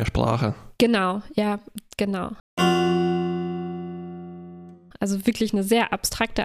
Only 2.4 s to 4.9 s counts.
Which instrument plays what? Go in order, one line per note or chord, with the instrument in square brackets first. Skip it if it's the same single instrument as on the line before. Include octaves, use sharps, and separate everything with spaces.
[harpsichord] F2 F4 F#4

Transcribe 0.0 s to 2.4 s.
der Sprache. Genau, ja, genau.